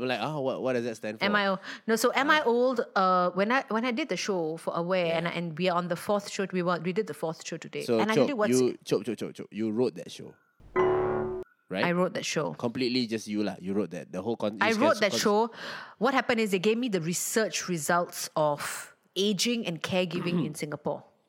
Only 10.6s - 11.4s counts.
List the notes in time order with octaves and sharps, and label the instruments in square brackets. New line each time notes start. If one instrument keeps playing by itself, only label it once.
[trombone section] A1 D2 A2 [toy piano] F#4 C6